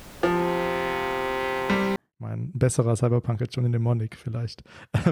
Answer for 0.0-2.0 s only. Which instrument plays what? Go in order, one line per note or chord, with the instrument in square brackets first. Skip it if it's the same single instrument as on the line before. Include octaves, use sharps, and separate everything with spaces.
[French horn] C3 [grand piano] F3
[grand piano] G3